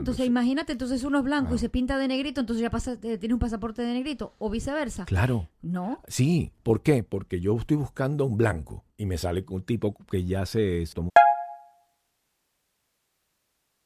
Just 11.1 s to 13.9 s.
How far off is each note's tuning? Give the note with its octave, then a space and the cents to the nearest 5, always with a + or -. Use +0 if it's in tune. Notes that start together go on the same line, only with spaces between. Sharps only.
F5 +0 G#5 +0